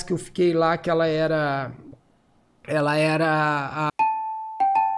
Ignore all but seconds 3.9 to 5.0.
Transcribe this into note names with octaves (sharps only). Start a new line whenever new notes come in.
A5
G5
A5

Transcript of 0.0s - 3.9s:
que eu fiquei lá que ela era. Ela era